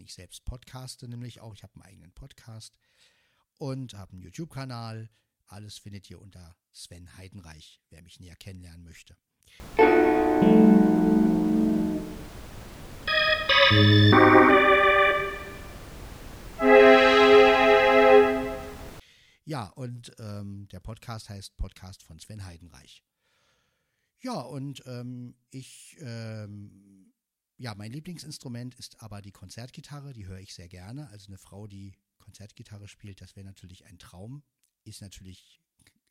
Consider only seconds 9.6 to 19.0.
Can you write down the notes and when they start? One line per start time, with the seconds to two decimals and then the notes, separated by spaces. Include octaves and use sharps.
9.79 D#4 F4 F#4 A4
10.42 F3 G3 A3
13.08 D#5 G#6
13.49 C#5 B5 D#6 A6
13.71 G#2 A6
14.12 C4 D#4 F#4 G4
14.50 G4 D5
16.58 C4 G#4 E5